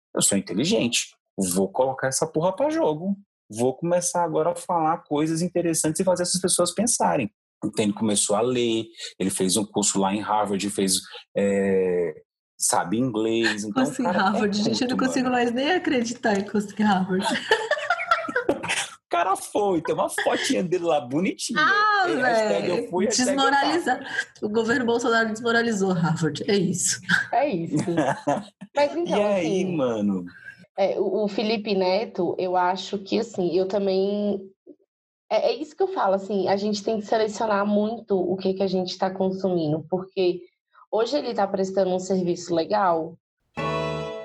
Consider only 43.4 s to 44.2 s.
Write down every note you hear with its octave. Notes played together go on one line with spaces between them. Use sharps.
D#2 A3 B4 C#5 E5 G#5 B6 E7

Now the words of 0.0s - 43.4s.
eu sou inteligente, vou colocar essa porra para jogo. Vou começar agora a falar coisas interessantes e fazer essas pessoas pensarem. Então ele começou a ler, ele fez um curso lá em Harvard, fez é, sabe inglês. Então, curso em Harvard, é gente, eu não consigo mais nem acreditar em curso em Harvard. cara foi, tem uma fotinha dele lá bonitinha. Ah, velho. Desmoralizar. O governo Bolsonaro desmoralizou Harvard. É isso. É isso. Mas então, e aí, assim, mano? É, o Felipe Neto, eu acho que assim, eu também. É, é, isso que eu falo, assim, a gente tem que selecionar muito o que, que a gente está consumindo, porque hoje ele está prestando um serviço legal,